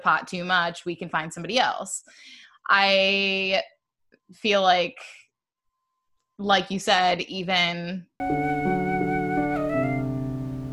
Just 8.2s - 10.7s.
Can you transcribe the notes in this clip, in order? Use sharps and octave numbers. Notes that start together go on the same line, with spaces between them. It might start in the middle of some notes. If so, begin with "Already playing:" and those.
Already playing: C#4 F#5
D3
F#3
D3
D4
D#5
C3 E5
F5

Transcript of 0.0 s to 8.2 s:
pot too much, we can find somebody else. I feel like, like you said, even